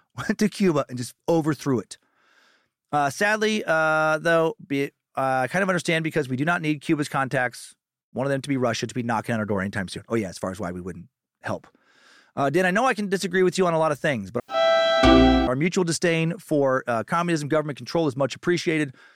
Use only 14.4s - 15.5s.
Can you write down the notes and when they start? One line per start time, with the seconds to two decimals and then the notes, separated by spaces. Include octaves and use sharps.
14.52 E5 G5
15.03 A#1 C4 E4 G4 F#5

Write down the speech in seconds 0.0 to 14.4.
went to Cuba and just overthrew it. Uh, sadly, uh, though, be, uh, I kind of understand because we do not need Cuba's contacts, one of them to be Russia, to be knocking on our door anytime soon. Oh, yeah, as far as why we wouldn't help. Uh, Dan, I know I can disagree with you on a lot of things, but